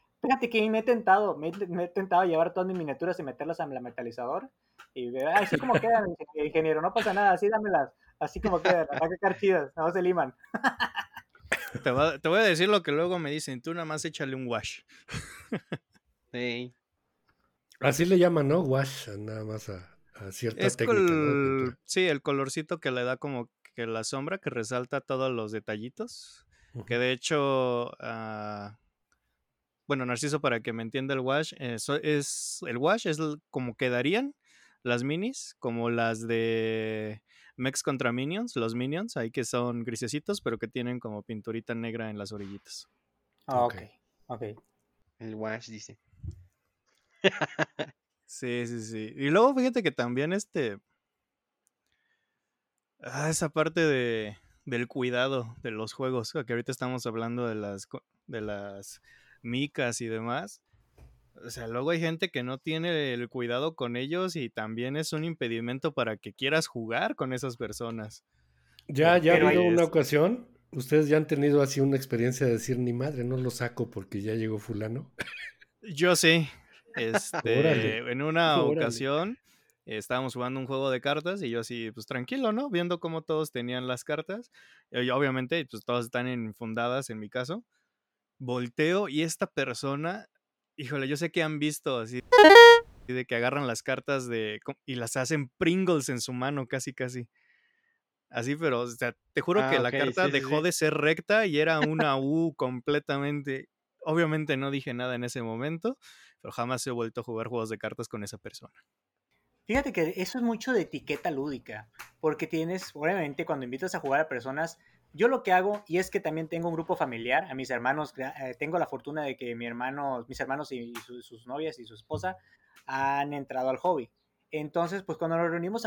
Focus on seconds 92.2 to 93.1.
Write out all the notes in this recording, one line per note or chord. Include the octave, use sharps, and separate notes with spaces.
B4
G#4
D#4
G4
A#4